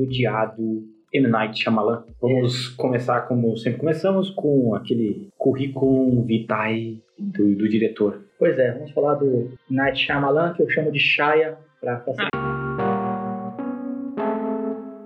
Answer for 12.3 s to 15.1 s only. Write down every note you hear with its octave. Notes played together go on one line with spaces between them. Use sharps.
C#2 A#3 G4 C#6 F6
A#2 G3 A#3 C#5 F#5 C#6
B3 C#4
G#3 A3 C4 G#4 A4 E5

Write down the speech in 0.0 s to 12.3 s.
odiado M. Night Shyamalan. Vamos começar como sempre começamos, com aquele currículo vitae do, do diretor. Pois é, vamos falar do Night Shyamalan, que eu chamo de Shaya, para facilitar.